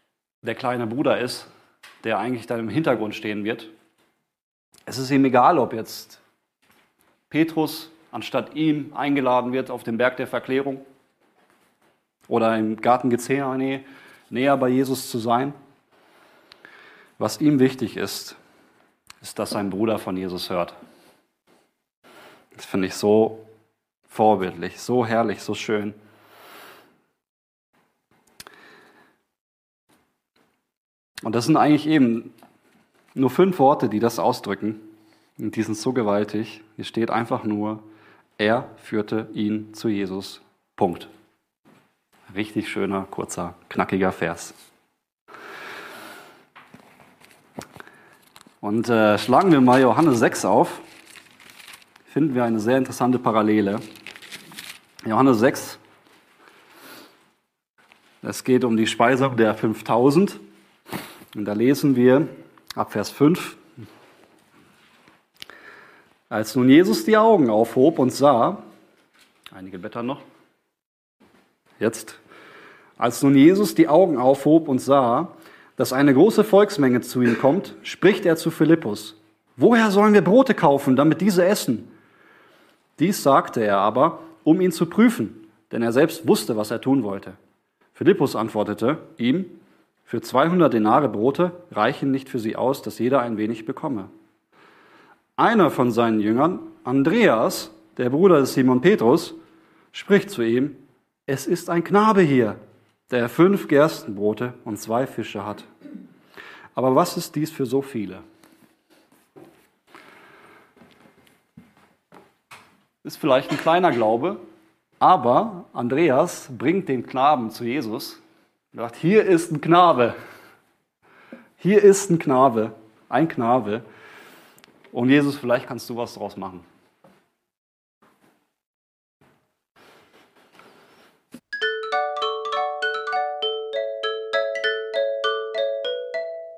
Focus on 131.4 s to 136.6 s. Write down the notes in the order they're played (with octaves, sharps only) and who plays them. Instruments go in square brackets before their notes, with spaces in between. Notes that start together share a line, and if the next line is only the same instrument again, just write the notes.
[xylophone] G#6
A4 F#6 A6
E6
D5 F#5 D6 F#6
D6
A4 C#6 E6
D6
D5 F#5 C#6 E6
A4 F#6
E6
D6 F#6
D5 F#5
A4
C#5 E5
A4 E6 G#6
C#5 E5 E6 G#6
B6
A4 F#6 A6
C#5 E5
A4 D6 F#6
C#5 E5
B4
E5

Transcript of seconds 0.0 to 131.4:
der kleine Bruder ist, der eigentlich dann im Hintergrund stehen wird. Es ist ihm egal, ob jetzt Petrus anstatt ihm eingeladen wird auf den Berg der Verklärung oder im Garten Gethsemane näher bei Jesus zu sein. Was ihm wichtig ist, ist, dass sein Bruder von Jesus hört. Das finde ich so vorbildlich, so herrlich, so schön. Und das sind eigentlich eben nur fünf Worte, die das ausdrücken. Und die sind so gewaltig. Hier steht einfach nur, er führte ihn zu Jesus. Punkt. Richtig schöner, kurzer, knackiger Vers. Und äh, schlagen wir mal Johannes 6 auf finden wir eine sehr interessante Parallele. Johannes 6, es geht um die Speisung der 5000. Und da lesen wir ab Vers 5, als nun Jesus die Augen aufhob und sah, einige Blätter noch, jetzt, als nun Jesus die Augen aufhob und sah, dass eine große Volksmenge zu ihm kommt, spricht er zu Philippus, woher sollen wir Brote kaufen, damit diese essen? Dies sagte er aber, um ihn zu prüfen, denn er selbst wusste, was er tun wollte. Philippus antwortete ihm, für 200 Denare Brote reichen nicht für sie aus, dass jeder ein wenig bekomme. Einer von seinen Jüngern, Andreas, der Bruder des Simon Petrus, spricht zu ihm, es ist ein Knabe hier, der fünf Gerstenbrote und zwei Fische hat. Aber was ist dies für so viele? Ist vielleicht ein kleiner Glaube, aber Andreas bringt den Knaben zu Jesus und sagt, hier ist ein Knabe. Hier ist ein Knabe, ein Knabe. Und Jesus, vielleicht kannst du was daraus machen.